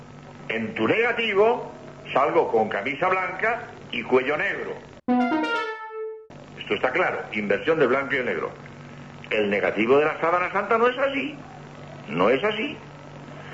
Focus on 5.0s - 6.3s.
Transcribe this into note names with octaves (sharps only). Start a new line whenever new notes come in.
B3
F5
D#4
A#4
A4